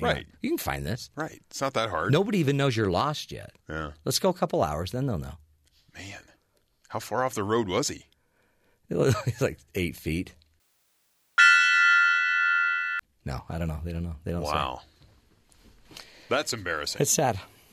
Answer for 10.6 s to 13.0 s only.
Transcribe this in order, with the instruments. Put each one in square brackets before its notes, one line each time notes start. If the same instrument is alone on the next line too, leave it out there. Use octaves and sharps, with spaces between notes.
[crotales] F6 F#6 A6 B6 E7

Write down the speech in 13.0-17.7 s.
No, I don't know. They don't know. They don't say. Wow. That's embarrassing. It's sad.